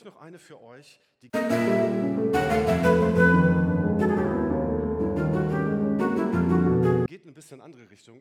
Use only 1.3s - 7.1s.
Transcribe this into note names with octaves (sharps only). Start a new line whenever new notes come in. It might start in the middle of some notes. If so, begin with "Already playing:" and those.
A#3 D#5
A#2 E5
G3
G3
C#3
A3
D#2 F#5
A3 F5
F2 E5
A3 B4
A3 C5
F2 B4
D#3
D#3
G1
G#3
F#3 A4
G#4
D#2 G4
E4
B3
D#2
A3
A3
G2 E4
D#3 F4
D#3 F#4
C#4 G4
G#3
C#4
A#3 F#4
G3 E4
F2 F4
D3 F#4
B2
B2 G#4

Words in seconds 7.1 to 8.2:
geht in ein bisschen andere Richtung